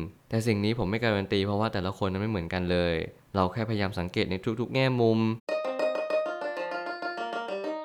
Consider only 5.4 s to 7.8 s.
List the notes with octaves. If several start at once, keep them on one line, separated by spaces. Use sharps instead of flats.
D#5
C4
D#5
D#5
D#5
F4
D4
F3
F4
F4
F4
A#3
A#3
G3
D#4